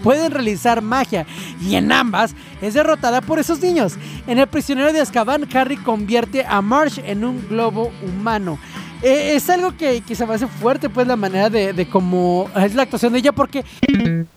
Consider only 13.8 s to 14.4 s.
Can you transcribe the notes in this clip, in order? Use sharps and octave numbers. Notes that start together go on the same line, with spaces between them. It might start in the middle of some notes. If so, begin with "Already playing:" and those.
B3
C#4
G3
A#3
E3